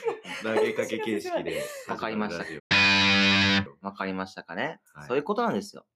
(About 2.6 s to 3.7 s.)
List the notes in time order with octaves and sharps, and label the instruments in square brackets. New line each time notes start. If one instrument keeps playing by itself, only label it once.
[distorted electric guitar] G2 B4